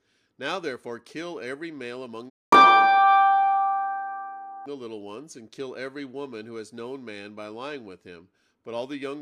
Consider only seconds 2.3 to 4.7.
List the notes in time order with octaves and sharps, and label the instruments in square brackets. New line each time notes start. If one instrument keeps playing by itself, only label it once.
[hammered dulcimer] G5 D6